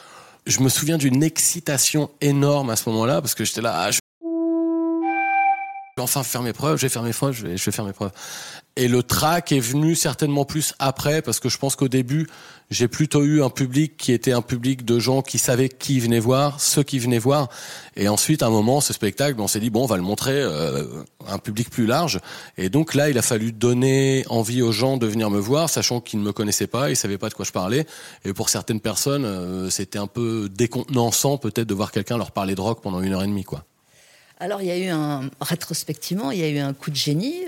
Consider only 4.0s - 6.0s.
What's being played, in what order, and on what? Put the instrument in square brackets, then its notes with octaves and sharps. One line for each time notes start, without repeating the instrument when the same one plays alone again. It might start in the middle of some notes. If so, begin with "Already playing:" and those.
[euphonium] E4
[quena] G5